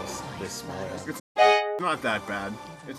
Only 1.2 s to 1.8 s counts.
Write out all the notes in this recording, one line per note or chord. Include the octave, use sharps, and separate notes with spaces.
G#4 D#5 F#5